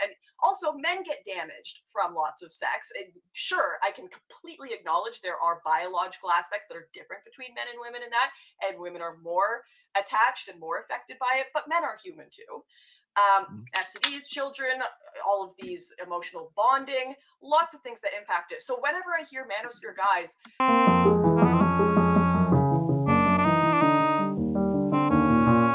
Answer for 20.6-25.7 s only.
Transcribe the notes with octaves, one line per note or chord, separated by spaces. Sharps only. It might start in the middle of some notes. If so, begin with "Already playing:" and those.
Already playing: C4
A#3
F2
G#3
E3
A#3
F2 B3
C4
F2 C#4
G#3
F2
F2
F#2
C#3
E3
C#3
F#1 D4
F#2
D4
E3 D#4
E3
D4
D3 D#4
D3
G3
D#2
G3
D3
D3 C4
D#2 C#4
A#2
A#2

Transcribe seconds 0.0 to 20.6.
And also, men get damaged from lots of sex. And sure, I can completely acknowledge there are biological aspects that are different between men and women in that, and women are more attached and more affected by it, but men are human too um, STDs, mm. children, all of these emotional bonding, lots of things that impact it. So whenever I hear manosphere guys